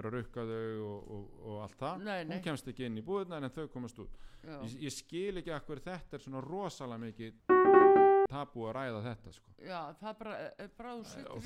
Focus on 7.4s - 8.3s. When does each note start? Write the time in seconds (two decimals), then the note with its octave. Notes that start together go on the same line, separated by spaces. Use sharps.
7.49 F#4
7.65 G4
7.74 F#4
7.81 G4
7.96 G4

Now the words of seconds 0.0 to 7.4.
er að rukka þau og, og, og allt það Nei, nei. hún kemst ekki inn í búðunar en þau komast út ég, ég skil ekki akkur þetta er svona rosalega mikið